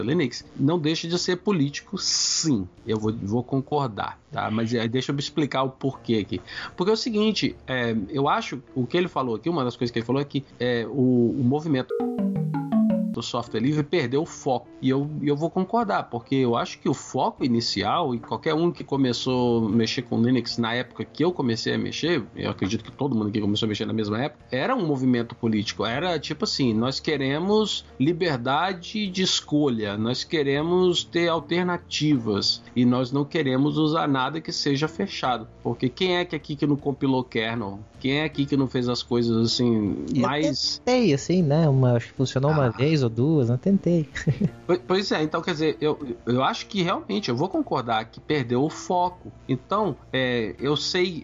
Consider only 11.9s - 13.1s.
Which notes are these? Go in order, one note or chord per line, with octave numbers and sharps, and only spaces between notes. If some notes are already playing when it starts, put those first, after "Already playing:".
Already playing: G#4 A#4
B3
G3
D#3
C#4
A3
F#3